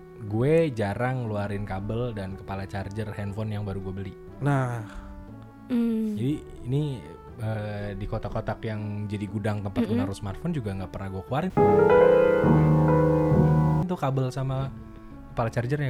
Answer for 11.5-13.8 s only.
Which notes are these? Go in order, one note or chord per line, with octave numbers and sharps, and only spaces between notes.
G2 E3 G#4
A4
A#4
B4
C5
D#2 D#3 F#3
B4
D#2 D#3 F#3